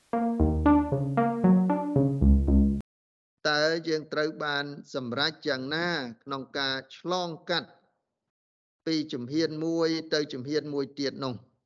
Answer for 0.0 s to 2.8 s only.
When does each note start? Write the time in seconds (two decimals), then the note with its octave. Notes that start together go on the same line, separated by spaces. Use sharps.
0.13 A#3
0.40 D#2
0.66 D4
0.92 C#3
1.17 A#3
1.44 F#3
1.70 D4
1.96 C#3
2.21 C#2
2.48 C#2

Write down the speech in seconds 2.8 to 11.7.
តើយើងត្រូវបានសម្រេចយ៉ាងណាក្នុងការឆ្លងកាត់ពីជំហានមួយទៅជំហានមួយទៀតនោះ